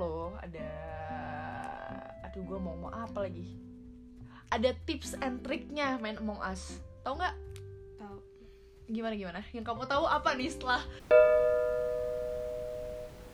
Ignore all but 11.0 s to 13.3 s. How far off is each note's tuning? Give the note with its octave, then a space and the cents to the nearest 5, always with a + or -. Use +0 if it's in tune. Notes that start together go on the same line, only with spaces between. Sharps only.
B4 +0 D#5 -20